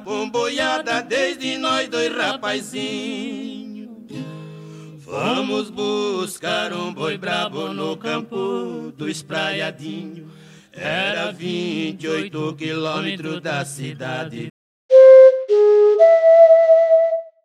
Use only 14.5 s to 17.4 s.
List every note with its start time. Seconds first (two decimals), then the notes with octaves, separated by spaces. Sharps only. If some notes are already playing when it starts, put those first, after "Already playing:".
14.91 C5
15.50 G#4
15.99 E5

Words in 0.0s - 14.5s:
com boiada desde nós dois rapazinhos. Vamos buscar um boi brabo no campo do espraiadinho. Era 28 quilômetros da cidade